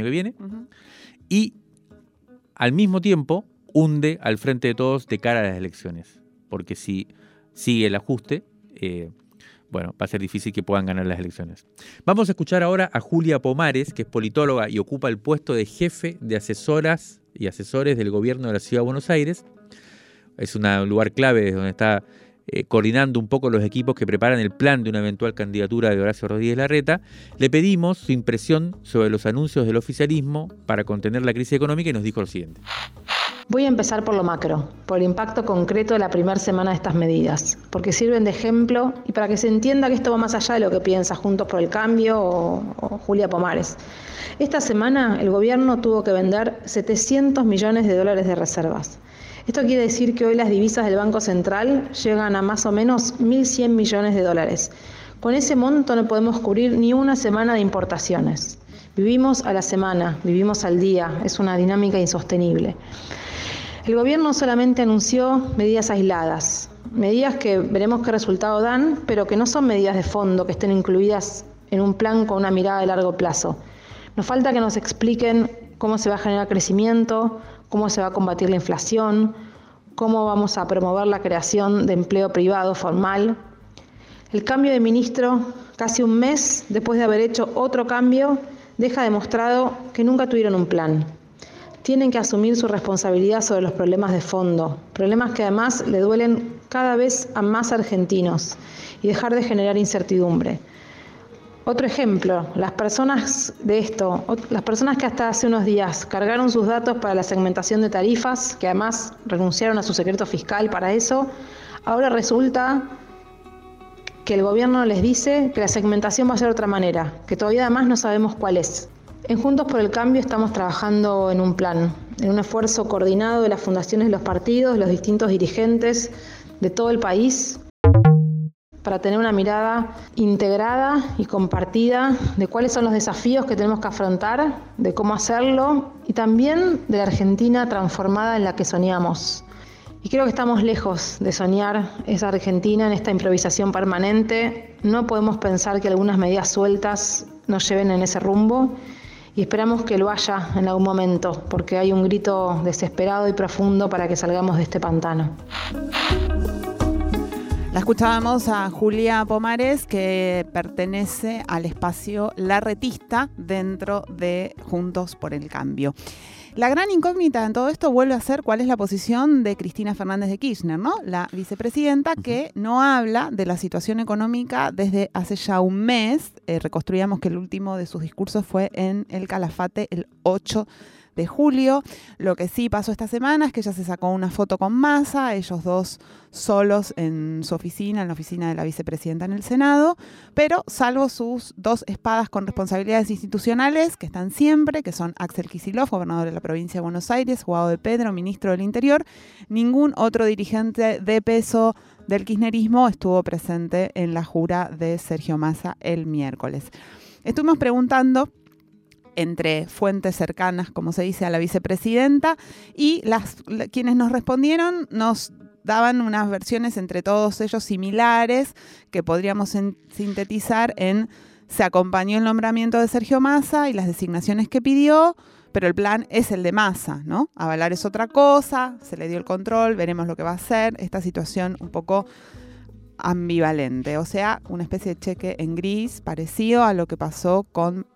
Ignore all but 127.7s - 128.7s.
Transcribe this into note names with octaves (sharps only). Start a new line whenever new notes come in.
F#2
A2
D#3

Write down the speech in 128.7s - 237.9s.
para tener una mirada integrada y compartida de cuáles son los desafíos que tenemos que afrontar, de cómo hacerlo y también de la Argentina transformada en la que soñamos. Y creo que estamos lejos de soñar esa Argentina en esta improvisación permanente. No podemos pensar que algunas medidas sueltas nos lleven en ese rumbo y esperamos que lo haya en algún momento, porque hay un grito desesperado y profundo para que salgamos de este pantano. La escuchábamos a Julia Pomares, que pertenece al espacio Larretista dentro de Juntos por el Cambio. La gran incógnita en todo esto vuelve a ser cuál es la posición de Cristina Fernández de Kirchner, ¿no? La vicepresidenta que no habla de la situación económica desde hace ya un mes. Eh, reconstruíamos que el último de sus discursos fue en el Calafate el 8 de julio. Lo que sí pasó esta semana es que ella se sacó una foto con Massa, ellos dos solos en su oficina, en la oficina de la vicepresidenta en el Senado, pero salvo sus dos espadas con responsabilidades institucionales que están siempre, que son Axel Kicillof, gobernador de la provincia de Buenos Aires, Guado de Pedro, ministro del Interior, ningún otro dirigente de peso del kirchnerismo estuvo presente en la jura de Sergio Massa el miércoles. Estuvimos preguntando entre fuentes cercanas, como se dice, a la vicepresidenta, y las, quienes nos respondieron nos daban unas versiones entre todos ellos similares que podríamos sintetizar en se acompañó el nombramiento de Sergio Massa y las designaciones que pidió, pero el plan es el de Massa, ¿no? Avalar es otra cosa, se le dio el control, veremos lo que va a hacer. Esta situación un poco ambivalente, o sea, una especie de cheque en gris parecido a lo que pasó con